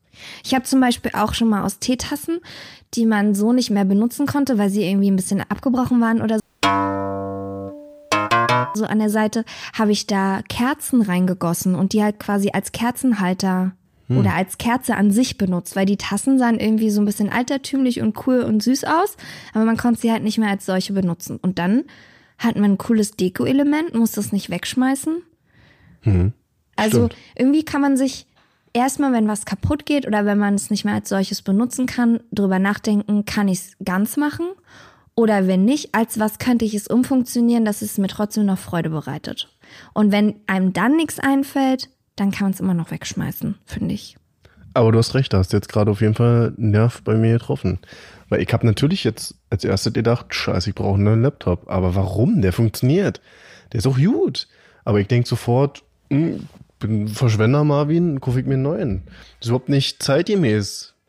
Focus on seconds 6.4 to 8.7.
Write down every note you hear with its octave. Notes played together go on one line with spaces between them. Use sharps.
G2
G#2
A#2
B2